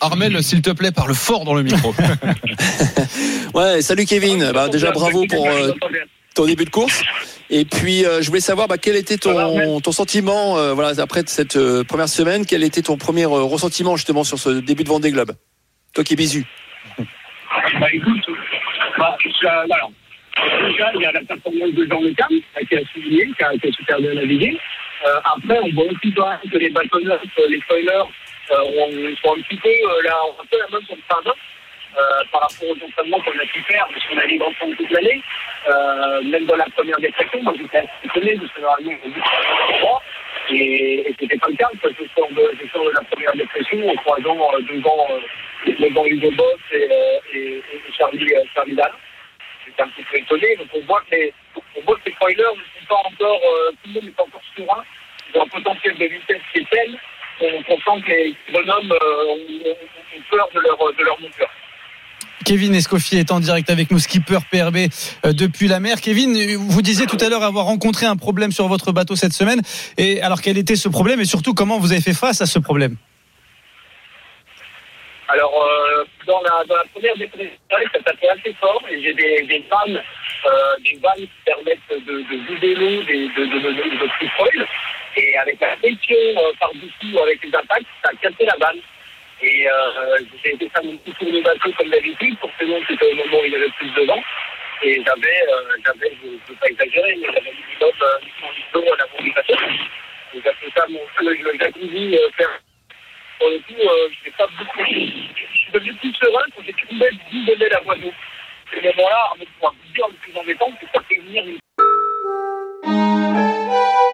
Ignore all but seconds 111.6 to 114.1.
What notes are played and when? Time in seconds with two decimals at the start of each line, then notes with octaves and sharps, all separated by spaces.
111.78 G#4 A#4 E6
112.21 G4
112.86 G#3 D#4
113.35 A4 D5 G#5
113.69 B4 G5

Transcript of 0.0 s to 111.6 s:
Armel, s'il te plaît, parle fort dans le micro. Ouais, salut Kevin. Bah, déjà bravo pour euh, ton début de course. Et puis euh, je voulais savoir bah, quel était ton, ton sentiment euh, voilà après cette euh, première semaine. Quel était ton premier ressentiment justement sur ce début de Vendée Globe? Toi qui es bisu. Bah écoute, bah, alors, déjà, il y a la performance de Jean Le Cam, qui a souligné, qui a, a super bien navigué. Après, on voit aussi que les euh, les spoilers, on, sont un petit peu, là, un peu la même sur le par rapport aux entraînements qu'on a pu faire, parce qu'on a libre ensemble toute l'année. Euh, même dans la première dépression, moi j'étais assez étonné parce que normalement on dit. Et, et c'était pas le cas, parce que je sors de, de la première dépression en croisant euh, devant, euh, devant Hugo Boss et, euh, et, Charlie, euh, Charlie. J'étais un petit peu étonné. Donc on voit que les, on voit que les spoilers ne sont pas encore, euh, tout le monde pas encore serein. Ils ont un potentiel de vitesse qui est tel qu'on sent que les bonhommes euh, ont- ont peur de leur, de leur monture. Kevin Escoffier est en direct avec nous, skipper PRB euh, depuis la mer. Kevin, vous disiez tout à l'heure avoir rencontré un problème sur votre bateau cette semaine. Et alors quel était ce problème et surtout comment vous avez fait face à ce problème? Alors, euh, dans, la, dans la première dépression, ça tapait assez fort et j'ai des, des vannes, euh, des vannes qui permettent de, de vider l'eau de, de, de, de, de. Et avec la pression par-dessous, avec les attaques, ça a cassé la vanne. Et euh, j'ai été faire mon petit tour de bateau comme d'habitude, forcément c'était au moment où il y avait plus de vent. Et j'avais, euh, j'avais, je ne veux pas exagérer, mais j'avais euh, 800 litres d'eau à la du bateau. Donc j'ai fait ça, mon, le, le jacuzzi euh, faire pour le coup, euh, je n'ai pas beaucoup. Je suis devenu plus serein quand j'ai trouvé diminuer la voie d'eau. Ce moment-là, Arnaud pourra vous dire le plus embêtant, c'est que ça fait venir une